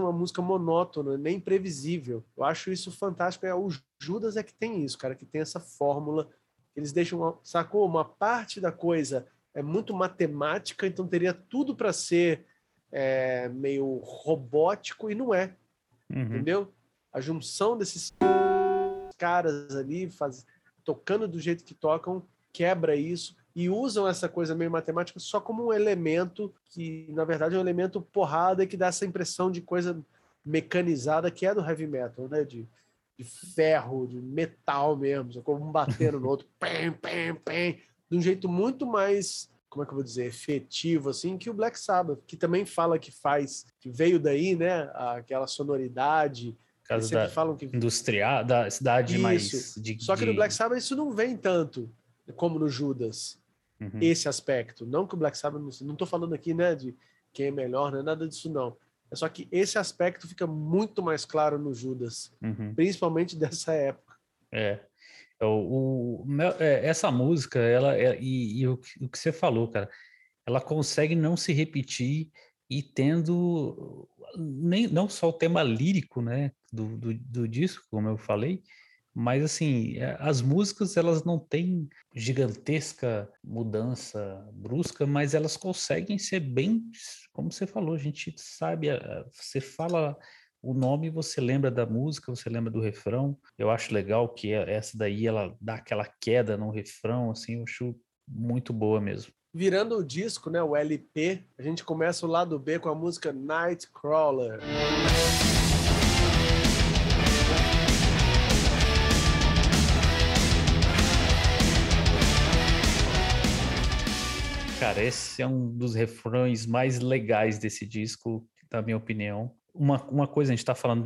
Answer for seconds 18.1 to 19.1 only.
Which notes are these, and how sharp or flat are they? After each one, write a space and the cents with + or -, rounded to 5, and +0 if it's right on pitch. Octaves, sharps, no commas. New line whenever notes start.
G3 -10 F#4 +0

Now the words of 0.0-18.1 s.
uma música monótona, nem previsível. Eu acho isso fantástico. É o Judas é que tem isso, cara, que tem essa fórmula eles deixam, sacou? Uma parte da coisa é muito matemática, então teria tudo para ser é, meio robótico e não é. Uhum. Entendeu? A junção desses